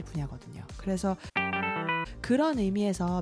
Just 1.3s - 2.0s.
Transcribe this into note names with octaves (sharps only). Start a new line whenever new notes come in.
F#2 G4
G3 G4
A4
E3
B4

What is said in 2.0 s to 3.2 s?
그런 의미에서